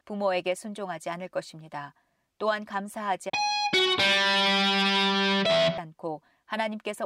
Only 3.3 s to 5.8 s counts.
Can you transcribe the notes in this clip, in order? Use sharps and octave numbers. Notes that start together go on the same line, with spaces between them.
G#5
F#4
G3
E2 E5